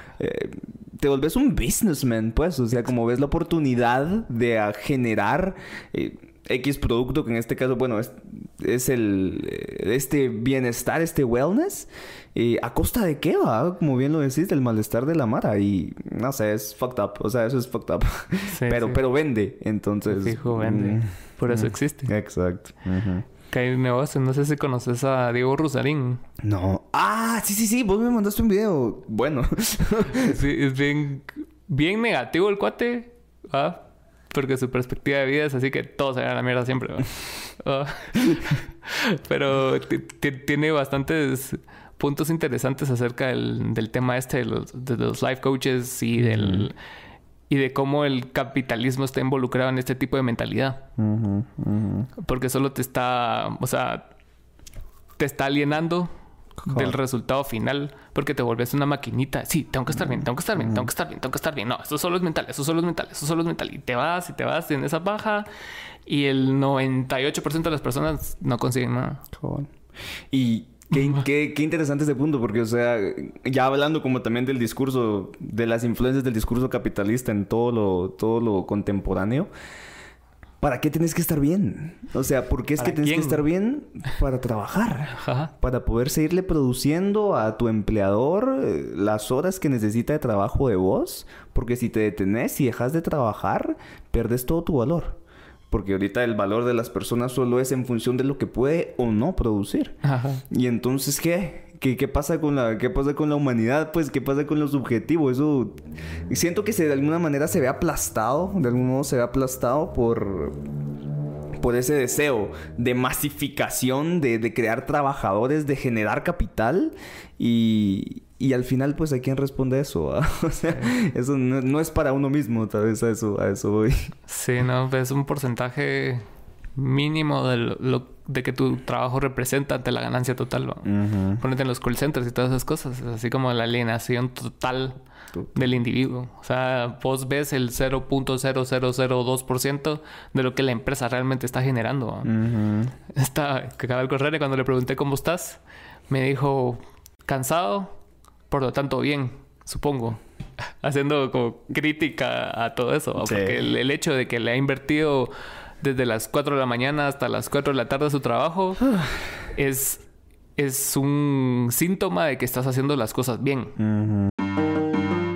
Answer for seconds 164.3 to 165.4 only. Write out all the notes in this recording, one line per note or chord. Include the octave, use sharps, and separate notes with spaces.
G2
D#3
D#3
G2
F3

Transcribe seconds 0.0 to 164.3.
eh, te volvés un businessman, pues, o sea, como ves la oportunidad de generar eh, X producto, que en este caso, bueno, es, el, eh, este bienestar, este wellness, ¿a costa de qué va? Como bien lo decís, del malestar de la mara, y no sé, es fucked up, o sea, eso es fucked up, pero, pero vende, entonces... Fijo, vende, mm, por eso mm, existe. Exacto que hay un negocio. No sé si conoces a Diego Rosarín. No. Ah, sí, sí, sí. Vos me mandaste un video. Bueno. sí, es bien, bien negativo el cuate. ¿ah? Porque su perspectiva de vida es así que todo se va a la mierda siempre. ¿ah? Pero tiene bastantes puntos interesantes acerca del, del tema este de los, de los life coaches y del y de cómo el capitalismo está involucrado en este tipo de mentalidad. Porque solo te está, o sea, te está alienando del resultado final porque te vuelves una maquinita. Sí, tengo que estar bien, tengo que estar bien, tengo que estar bien, tengo que estar bien. No, eso solo es mental, eso solo es mental, eso solo es mental. Y te vas y te vas en esa baja y el 98% de las personas no consiguen nada. Y Qué, qué, interesante ese punto, porque, o sea, ya hablando como también del discurso, de las influencias del discurso capitalista en todo lo, todo lo contemporáneo, ¿para qué tienes que estar bien? O sea, ¿por qué es que tienes que estar bien? Para trabajar, para poder seguirle produciendo a tu empleador eh, las horas que necesita de trabajo de vos, porque si te detenés y dejas de trabajar, pierdes todo tu valor. Porque ahorita el valor de las personas solo es en función de lo que puede o no producir. Y entonces, ¿qué? ¿qué? ¿Qué, pasa con la, ¿Qué pasa con la humanidad? Pues, ¿qué pasa con los objetivos? Eso... Siento que se, de alguna manera se ve aplastado. De algún modo se ve aplastado por... Por ese deseo de masificación, de, de crear trabajadores, de generar capital. Y, y al final, pues, ¿a quién responde eso? o sea, eso no, es para uno mismo, tal vez a eso, a eso voy. Sí, no, es un porcentaje mínimo de, lo, de que tu trabajo representa ante la ganancia total. ¿no? Ponete en los call centers y todas esas cosas, así como la alienación total del individuo. O sea, vos ves el 0.0002% de lo que la empresa realmente está generando. Está, que acaba el correr y cuando le pregunté cómo estás, me dijo, cansado, por lo tanto, bien, supongo. Haciendo como crítica a todo eso. Porque el, hecho de que le ha invertido desde las 4 de la mañana hasta las 4 de la tarde su trabajo es, es un síntoma de que estás haciendo las cosas bien.